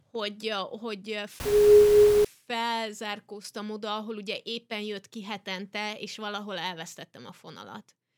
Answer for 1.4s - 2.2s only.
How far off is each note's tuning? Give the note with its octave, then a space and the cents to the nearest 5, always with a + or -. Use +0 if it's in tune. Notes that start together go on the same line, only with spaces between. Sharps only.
G#4 +5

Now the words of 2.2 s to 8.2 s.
felzárkóztam oda, ahol ugye éppen jött ki hetente, és valahol elvesztettem a fonalat.